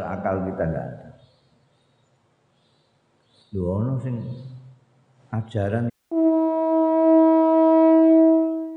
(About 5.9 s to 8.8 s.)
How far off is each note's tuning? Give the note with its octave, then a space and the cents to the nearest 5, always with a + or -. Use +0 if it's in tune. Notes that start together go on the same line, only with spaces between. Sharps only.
E4 -40